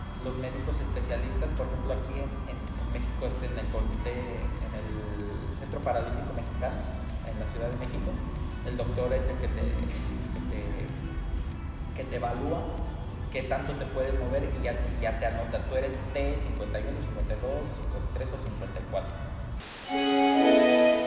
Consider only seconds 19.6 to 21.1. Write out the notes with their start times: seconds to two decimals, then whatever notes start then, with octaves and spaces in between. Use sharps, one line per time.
19.89 C#4 G#4 F#5
20.38 B3 E4 A4 D#5